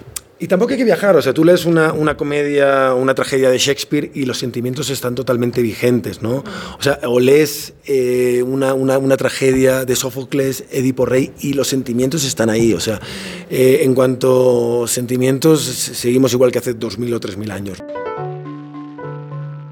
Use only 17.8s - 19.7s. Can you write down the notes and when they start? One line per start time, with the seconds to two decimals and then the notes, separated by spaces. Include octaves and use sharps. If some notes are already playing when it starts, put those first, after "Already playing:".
Already playing: D4
17.89 D5
17.95 B4
18.06 A4
18.17 D3 F#4
18.45 D4
18.74 D4
18.98 B4
19.03 D3 A4
19.32 D3